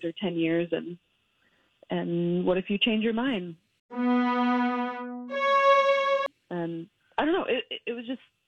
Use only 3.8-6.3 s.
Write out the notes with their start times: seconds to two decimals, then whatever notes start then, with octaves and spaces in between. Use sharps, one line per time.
3.94 B3
5.33 C#5